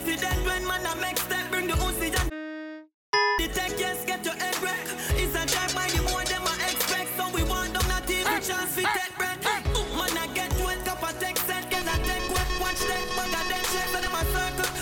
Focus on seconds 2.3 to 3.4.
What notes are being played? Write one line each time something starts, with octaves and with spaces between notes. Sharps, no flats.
D#4
G#4 B5 A6